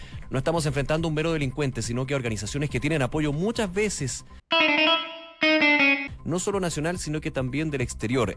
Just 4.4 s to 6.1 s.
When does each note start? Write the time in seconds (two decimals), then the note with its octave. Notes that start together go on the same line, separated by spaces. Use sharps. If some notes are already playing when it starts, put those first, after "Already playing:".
4.52 E4
4.60 D#4
4.68 D4
4.78 D#4
4.87 E4
5.43 D#4
5.62 D4
5.79 C#4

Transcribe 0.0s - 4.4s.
no estamos enfrentando un mero delincuente, sino que organizaciones que tienen apoyo muchas veces,